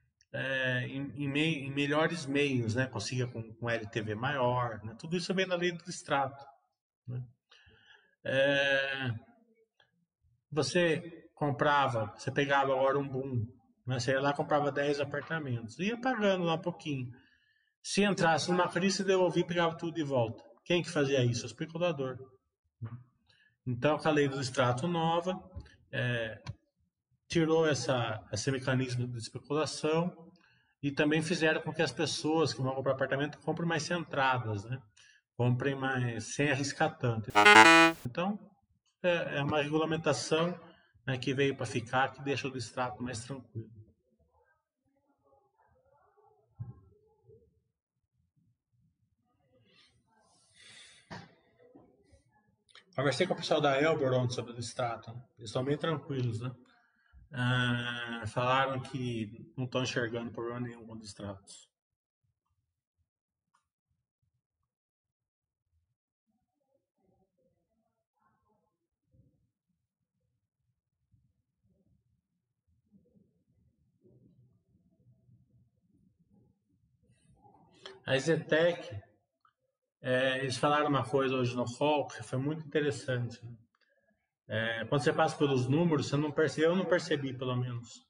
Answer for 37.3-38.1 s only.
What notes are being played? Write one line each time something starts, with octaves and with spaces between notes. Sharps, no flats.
G#2
G#3
A2
E3